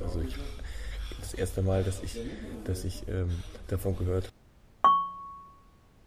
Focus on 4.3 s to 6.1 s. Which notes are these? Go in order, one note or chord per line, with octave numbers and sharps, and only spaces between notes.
C#6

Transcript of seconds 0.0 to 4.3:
Also ich, das erste Mal, dass ich, dass ich ähm, davon gehört